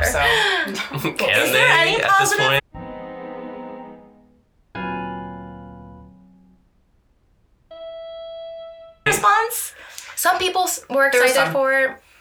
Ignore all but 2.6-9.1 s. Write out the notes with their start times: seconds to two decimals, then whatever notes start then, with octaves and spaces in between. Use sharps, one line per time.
2.74 F3 G#3 B3 C4 D#4 A#5
4.75 D2 A#2 F#3 C4 F4 B4 G#5
7.71 E5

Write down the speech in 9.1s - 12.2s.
response? Some people were were excited some. for it,